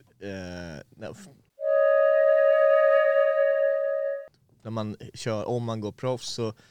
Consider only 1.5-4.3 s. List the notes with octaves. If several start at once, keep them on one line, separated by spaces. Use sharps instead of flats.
C#5 D#5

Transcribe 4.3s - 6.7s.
när man kör, om man går proffs så